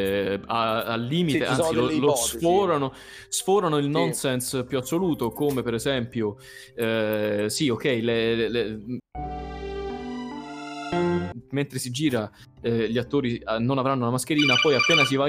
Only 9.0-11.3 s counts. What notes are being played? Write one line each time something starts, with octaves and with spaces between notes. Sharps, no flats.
B1 D3 G4 F#5
B3 B5
D4 F5 E6 F6
F#2 F3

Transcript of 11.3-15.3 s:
mentre si gira eh, gli attori eh, non avranno la mascherina, poi appena si va